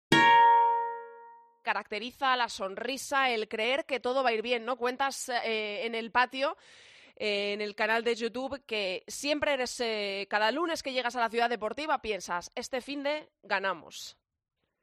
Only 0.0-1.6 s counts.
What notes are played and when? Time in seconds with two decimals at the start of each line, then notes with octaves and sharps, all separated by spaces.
0.12 A#4 C#5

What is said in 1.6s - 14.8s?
caracteriza, la sonrisa, el creer que todo va a ir bien, ¿no? Cuentas en el patio en el canal de YouTube que siempre eres, eh, cada lunes que llegas a la ciudad deportiva piensas, este fin de ganamos.